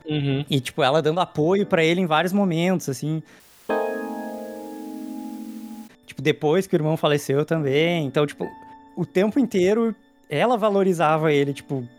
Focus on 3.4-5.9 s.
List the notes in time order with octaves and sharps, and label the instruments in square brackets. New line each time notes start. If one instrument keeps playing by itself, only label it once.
[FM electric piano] A3 A#3 C4 D#4 G#5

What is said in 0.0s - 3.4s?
Uhum. E, tipo, ela dando apoio para ele em vários momentos, assim,